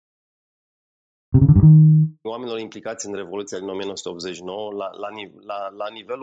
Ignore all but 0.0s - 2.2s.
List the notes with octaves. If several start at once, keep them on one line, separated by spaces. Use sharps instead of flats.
C3
C#3
D3
G2
D#3